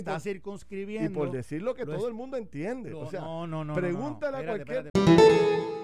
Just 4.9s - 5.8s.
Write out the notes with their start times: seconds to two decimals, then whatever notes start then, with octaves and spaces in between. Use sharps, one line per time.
4.95 G3
5.07 E3
5.18 A4
5.30 G#4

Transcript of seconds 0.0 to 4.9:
está por- circunscribiendo Y por decir lo que Lo todo es- el mundo entiende. lo- o sea, no, no, no, pregúntale a cualquier espérate, espérate.